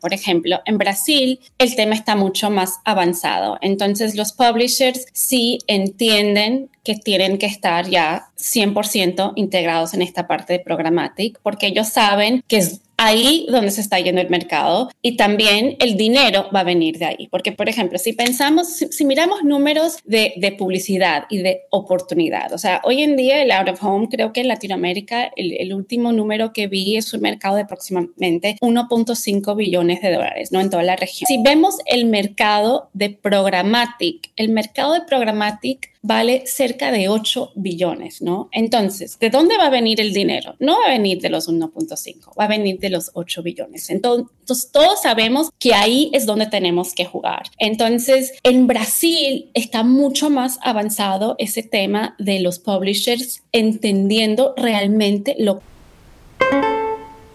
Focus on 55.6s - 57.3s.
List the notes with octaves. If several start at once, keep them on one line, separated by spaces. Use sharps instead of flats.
C5
C#4
A4